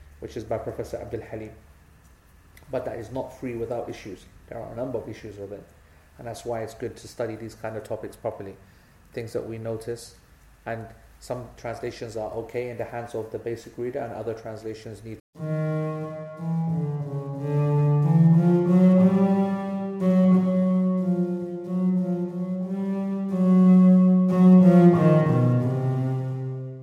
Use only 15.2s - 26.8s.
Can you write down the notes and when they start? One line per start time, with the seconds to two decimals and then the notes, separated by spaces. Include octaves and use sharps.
15.39 D#3
16.39 E3
16.71 D3
17.04 C#3
17.37 D3
18.03 E3
18.36 F3
18.69 F#3
19.02 G3
20.01 F#3
20.35 F#3
21.00 F3
21.66 F#3
22.00 F3
22.32 F#3
22.65 G3
23.31 F#3
24.30 F#3
24.63 F3
24.97 D#3
25.29 B2
25.63 C3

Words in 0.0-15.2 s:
which is by Professor Abdul Halim. But that is not free without issues. There are a number of issues with it, and that's why it's good to study these kind of topics properly. Things that we notice, and some translations are okay in the hands of the basic reader, and other translations need